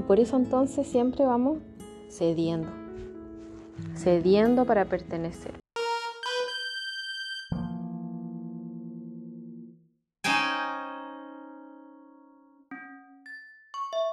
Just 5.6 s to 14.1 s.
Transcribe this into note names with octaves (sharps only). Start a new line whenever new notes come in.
A#4
B4 G6
G6
E3 F3 A#3
C#4 D#4 C5 G5 G#5
C#4
A6
C#6
E5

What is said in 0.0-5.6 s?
por eso entonces siempre vamos cediendo, cediendo para pertenecer,